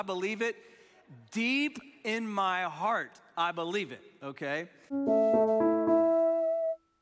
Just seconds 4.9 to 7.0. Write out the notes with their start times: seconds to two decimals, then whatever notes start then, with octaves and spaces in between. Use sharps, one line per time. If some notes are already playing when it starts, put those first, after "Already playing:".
Already playing: C#4
5.07 A3 E5
5.34 A3
5.47 E5
5.60 E4
5.87 E4 E5